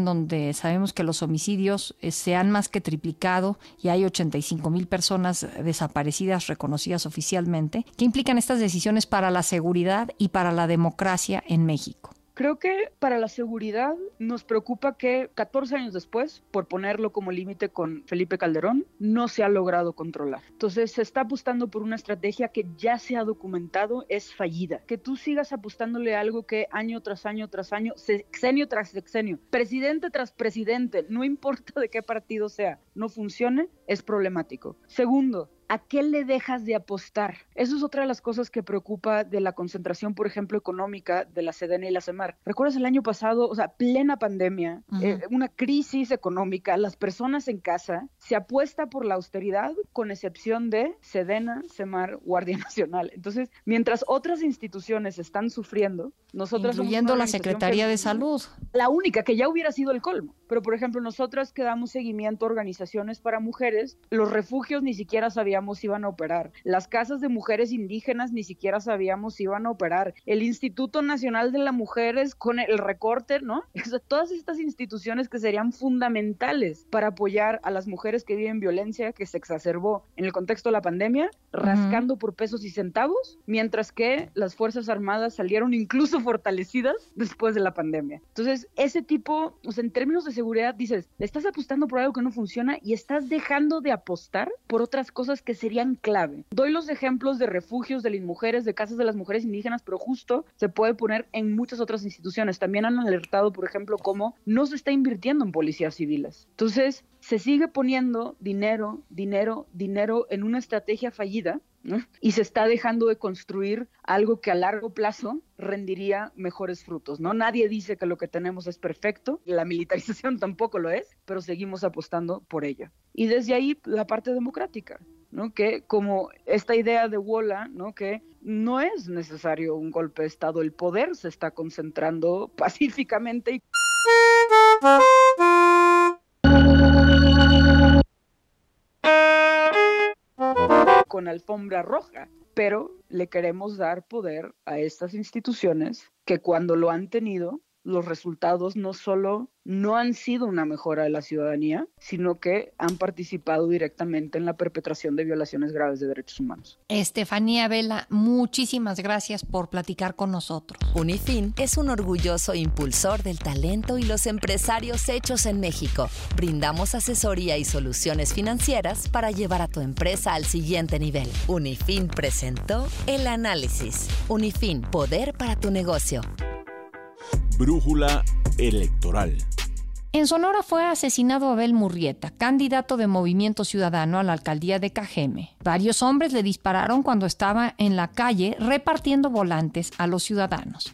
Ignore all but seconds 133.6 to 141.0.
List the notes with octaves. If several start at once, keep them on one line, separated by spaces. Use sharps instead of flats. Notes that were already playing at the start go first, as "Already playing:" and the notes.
F6
A#4
A4
C#4
C5
F4
D#2 C#4 F#6
D#4
G#4
C4
F2 B4
A#3 D4 D#4 F4
F#4 G4 B4 C5